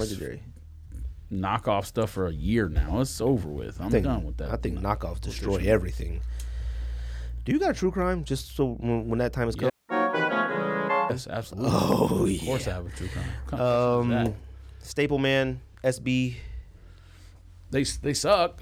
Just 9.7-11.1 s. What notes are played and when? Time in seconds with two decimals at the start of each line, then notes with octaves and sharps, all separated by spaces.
9.91 F3 F#3 A#3 D#4 A#4 C#5
10.14 C3 D#3 E3 B4
10.30 C#3 F3 A3 B3 C#4
10.49 A2 C#3 E3 G3 G#3
10.89 G#4 C#5 F5 A5 C6